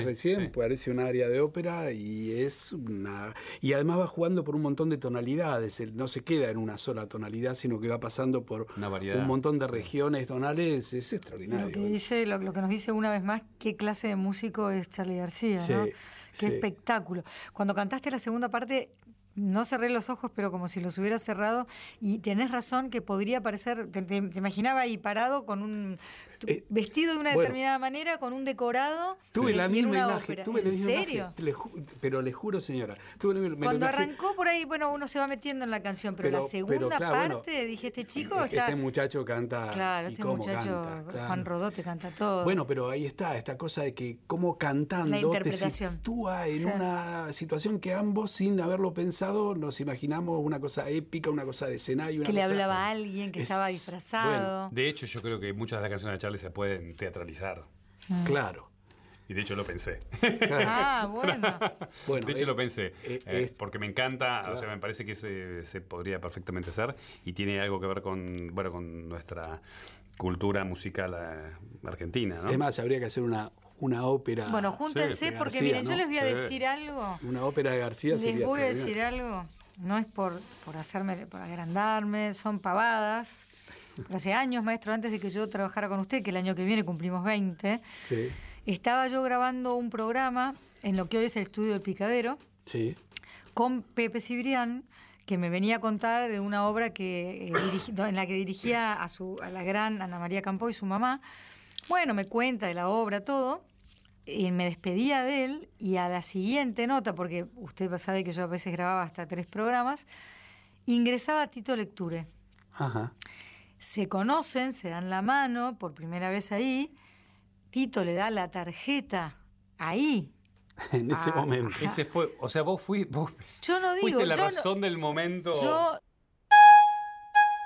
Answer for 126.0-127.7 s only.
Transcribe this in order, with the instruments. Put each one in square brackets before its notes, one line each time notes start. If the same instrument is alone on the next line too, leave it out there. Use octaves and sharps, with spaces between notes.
[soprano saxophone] G#5
G#5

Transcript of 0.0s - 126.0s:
Sí, recién, sí. parece un área de ópera y es una. Y además va jugando por un montón de tonalidades, no se queda en una sola tonalidad, sino que va pasando por Una variedad. un montón de regiones tonales, es extraordinario. Lo que, dice, lo, lo que nos dice una vez más qué clase de músico es Charlie García, Sí, ¿no? Qué sí. espectáculo. Cuando cantaste la segunda parte, no cerré los ojos, pero como si los hubiera cerrado, y tenés razón que podría parecer, te, te- te imaginaba ahí parado con un Eh, vestido de una bueno. determinada manera, con un decorado. Tuve la misma una imagen, ópera. tuve la ¿En misma serio? imagen, le pero le juro, señora, tuve la- Cuando arrancó por ahí, bueno, uno se va metiendo en la canción, pero, Pero- la segunda pero, claro, bueno, parte, dije, este chico es que está... Este muchacho canta. claro, y este cómo muchacho, canta, claro. Juan Rodote canta todo. Bueno, pero ahí está, esta cosa de que como La cantando te sitúa en Sí. una situación que ambos, sin haberlo pensado, nos imaginamos una cosa épica, una cosa de escenario. que una le cosa- hablaba a alguien que Es- estaba disfrazado. De hecho, yo creo que muchas de las canciones de Se pueden teatralizar. Mm. Claro, Y de hecho lo pensé. Ah, bueno. de hecho eh, lo pensé. eh, eh, porque me encanta, o sea, me parece que se, se podría perfectamente hacer y tiene algo que ver con, bueno, con nuestra cultura musical eh, argentina, ¿no? Es más, habría que hacer una, una ópera. Bueno, júntense Sí, porque García, miren, yo les voy a Sí. decir algo. Una ópera de García Les sería voy a decir algo. No es por, por hacerme, por agrandarme, son pavadas. Hace años, maestro, antes de que yo trabajara con usted, que el año que viene cumplimos 20, Sí, estaba yo grabando un programa en lo que hoy es el estudio del Picadero sí. con Pepe Cibrián, que me venía a contar de una obra que, eh, dirigi- en la que dirigía a, su, a la gran Ana María Campo y su mamá. Bueno, me cuenta de la obra, todo. Y me despedía de él y a la siguiente nota, porque usted sabe que yo a veces grababa hasta tres programas, ingresaba Tito Lecture. Ajá. Se conocen, se dan la mano por primera vez ahí. Tito le da la tarjeta ahí. En ese Ah. momento. Ese fue, o sea, vos, fui, vos Yo no digo, fuiste la yo no- razón del momento. Yo